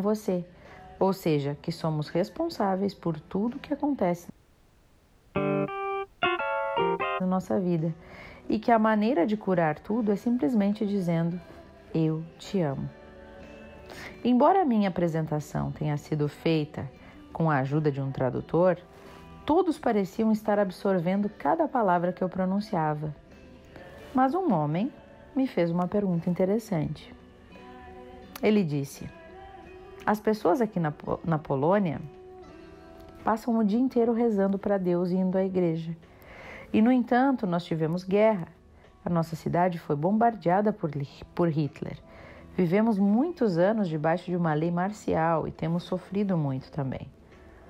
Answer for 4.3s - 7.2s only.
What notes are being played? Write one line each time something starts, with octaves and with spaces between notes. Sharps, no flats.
D3 G3
G4
F4 F#4 F5
C#5 E5 A5 F6
F3 G4 A#4 A#5
G4 C5 D#5 F5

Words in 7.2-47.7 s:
na nossa vida e que a maneira de curar tudo é simplesmente dizendo: Eu te amo. Embora a minha apresentação tenha sido feita com a ajuda de um tradutor, todos pareciam estar absorvendo cada palavra que eu pronunciava mas um homem me fez uma pergunta interessante. Ele disse: As pessoas aqui na, na Polônia passam o dia inteiro rezando para Deus e indo à igreja. E, no entanto, nós tivemos guerra. A nossa cidade foi bombardeada por, por Hitler. Vivemos muitos anos debaixo de uma lei marcial e temos sofrido muito também.